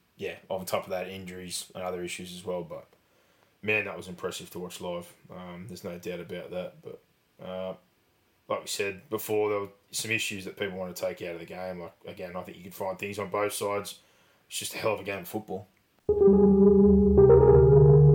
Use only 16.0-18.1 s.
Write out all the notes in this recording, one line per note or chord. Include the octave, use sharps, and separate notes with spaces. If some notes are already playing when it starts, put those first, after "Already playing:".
D#2 G#4
G4
G3
G#4
G3
D#2
D2
D2
C3 G4
A#4
D2
G#4
D3
D3
D3